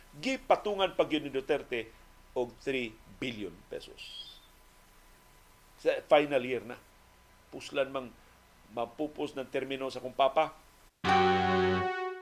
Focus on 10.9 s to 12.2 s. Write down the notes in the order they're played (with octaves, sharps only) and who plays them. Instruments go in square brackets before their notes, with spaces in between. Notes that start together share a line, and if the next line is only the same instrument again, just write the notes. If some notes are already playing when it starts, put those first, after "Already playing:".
[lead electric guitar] F#2 [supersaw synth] F#4 [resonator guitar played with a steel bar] G4 G5